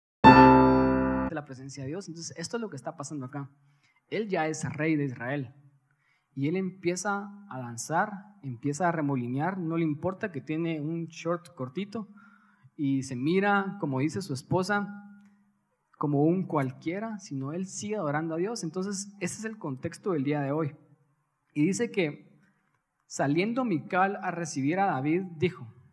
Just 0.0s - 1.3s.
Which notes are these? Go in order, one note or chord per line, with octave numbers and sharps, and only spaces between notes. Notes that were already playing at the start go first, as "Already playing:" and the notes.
C2 C3 G3 A5